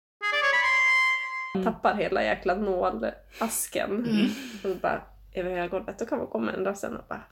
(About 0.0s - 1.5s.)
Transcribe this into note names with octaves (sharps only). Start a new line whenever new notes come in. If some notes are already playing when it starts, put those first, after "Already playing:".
G#4
D5
C#5
B5
C6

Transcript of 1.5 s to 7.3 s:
Mm. tappar hela jäkla nålasken Mm. och bara över hela golvet, då kan man komma en dag sen och bara,